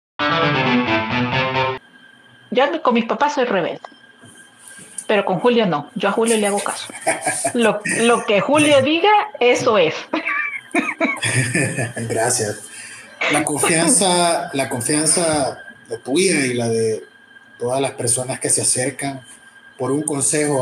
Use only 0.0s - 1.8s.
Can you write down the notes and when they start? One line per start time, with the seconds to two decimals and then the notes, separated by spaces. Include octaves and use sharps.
0.20 D3
0.31 E3
0.43 D3
0.55 C3
0.66 B2
0.87 A2
1.11 B2
1.33 C3
1.55 C3